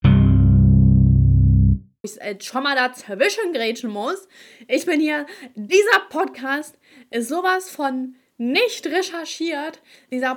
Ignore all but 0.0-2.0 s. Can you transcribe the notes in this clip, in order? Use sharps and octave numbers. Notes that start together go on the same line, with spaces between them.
C2 G2 C3 F3